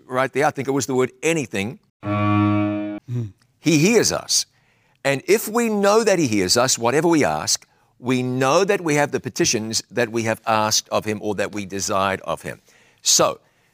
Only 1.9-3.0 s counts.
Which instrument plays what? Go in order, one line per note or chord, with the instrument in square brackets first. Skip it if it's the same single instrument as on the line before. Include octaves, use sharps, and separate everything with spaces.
[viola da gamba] G#2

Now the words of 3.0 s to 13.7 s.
Mm. He hears us. And if we know that he hears us, whatever we ask, we know that we have the petitions that we have asked of him or that we desired of him. So,